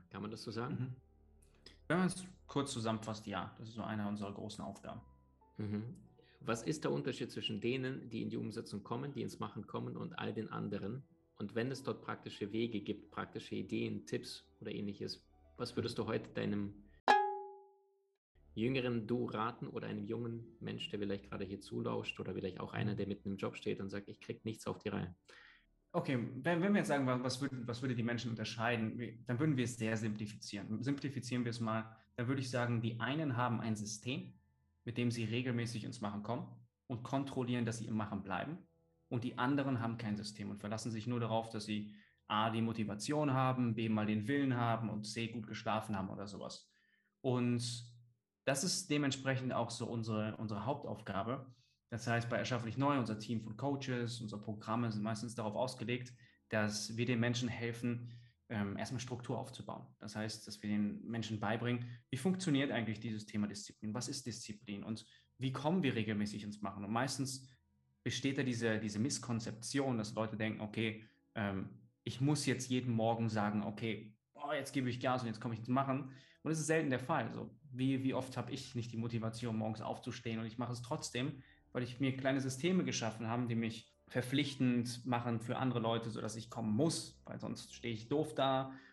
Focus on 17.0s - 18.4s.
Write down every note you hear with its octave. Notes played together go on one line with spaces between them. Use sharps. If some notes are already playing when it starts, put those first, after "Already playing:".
G4 G#4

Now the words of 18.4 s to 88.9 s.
jüngeren Du raten oder einem jungen Mensch, der vielleicht gerade hier zulauscht oder vielleicht auch einer, der mitten im Job steht und sagt, ich kriege nichts auf die Reihe? Okay, wenn, wenn wir jetzt sagen, was würde, was würde die Menschen unterscheiden, dann würden wir es sehr simplifizieren. Simplifizieren wir es mal, dann würde ich sagen, die einen haben ein System, mit dem sie regelmäßig ins Machen kommen und kontrollieren, dass sie im Machen bleiben. Und die anderen haben kein System und verlassen sich nur darauf, dass sie A, die Motivation haben, B, mal den Willen haben und C, gut geschlafen haben oder sowas. Und das ist dementsprechend auch so unsere, unsere Hauptaufgabe, das heißt, bei Erschafflich Neu, unser Team von Coaches, unsere Programme sind meistens darauf ausgelegt, dass wir den Menschen helfen, ähm, erstmal Struktur aufzubauen. Das heißt, dass wir den Menschen beibringen, wie funktioniert eigentlich dieses Thema Disziplin? Was ist Disziplin? Und wie kommen wir regelmäßig ins Machen? Und meistens besteht da diese, diese Misskonzeption, dass Leute denken, okay, ähm, ich muss jetzt jeden Morgen sagen, okay, oh, jetzt gebe ich Gas und jetzt komme ich ins Machen. Und das ist selten der Fall. So, wie, wie oft habe ich nicht die Motivation, morgens aufzustehen und ich mache es trotzdem, weil ich mir kleine Systeme geschaffen habe, die mich verpflichtend machen für andere Leute, sodass ich kommen muss, weil sonst stehe ich doof da,